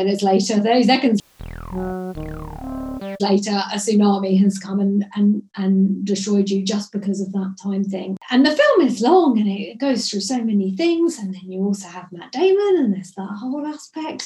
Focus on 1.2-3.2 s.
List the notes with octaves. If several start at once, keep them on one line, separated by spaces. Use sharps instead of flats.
E1
F#3
D1 D#3
C4
G3 D5